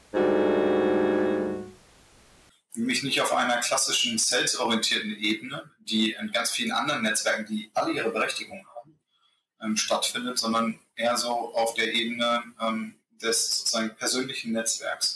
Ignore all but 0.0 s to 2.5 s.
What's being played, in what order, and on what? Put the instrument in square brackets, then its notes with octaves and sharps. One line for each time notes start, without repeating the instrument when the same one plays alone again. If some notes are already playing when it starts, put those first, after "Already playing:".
[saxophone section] D2 G#2 G3 A3 F#4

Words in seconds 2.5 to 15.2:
nämlich nicht auf einer klassischen sales-orientierten Ebene, die in ganz vielen anderen Netzwerken, die alle ihre Berechtigung haben, ähm, stattfindet, sondern eher so auf der Ebene ähm, des sozusagen persönlichen Netzwerks.